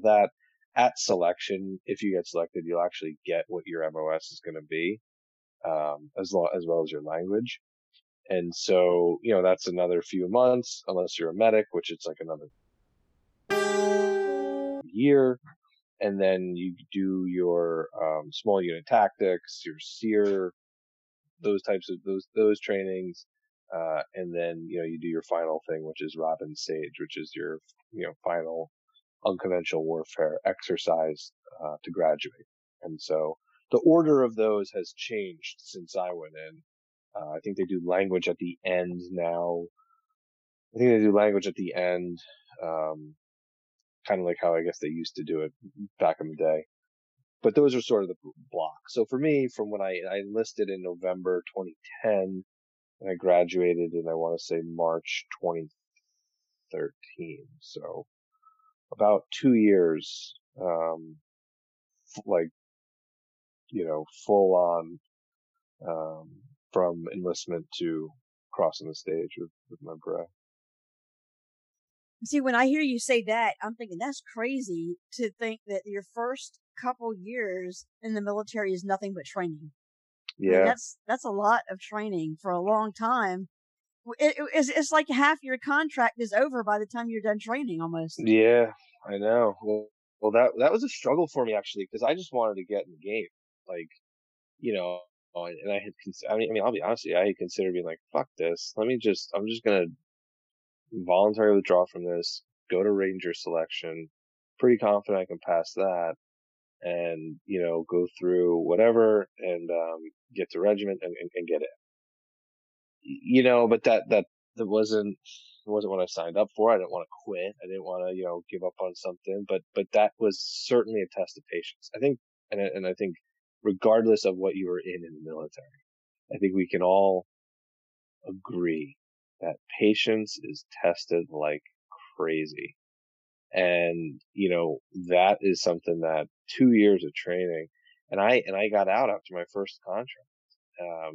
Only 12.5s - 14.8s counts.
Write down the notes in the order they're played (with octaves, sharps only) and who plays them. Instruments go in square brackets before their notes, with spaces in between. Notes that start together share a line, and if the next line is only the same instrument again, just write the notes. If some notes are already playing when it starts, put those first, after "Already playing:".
[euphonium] G#3 [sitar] G4
[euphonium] C#4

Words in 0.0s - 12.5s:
that. At selection, if you get selected, you'll actually get what your MOS is going to be, um, as, lo- as well as your language. And so, you know, that's another few months, unless you're a medic, which it's like another